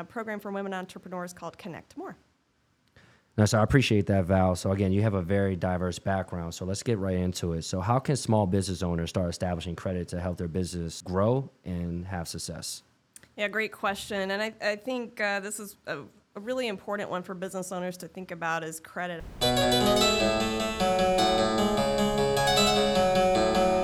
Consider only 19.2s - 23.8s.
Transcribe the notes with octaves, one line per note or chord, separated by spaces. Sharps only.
B2 B4
C#5
B2
B4
G#3
D#5
F#5
A3 E5
A2
A3
A3
F#3
F#3
A2 F#5
A2
G#3
C#3
G#3
C#3
C#3 G#5
F#5
G#3 E5
F#5
C#3
F#3
F#3
A2
F#3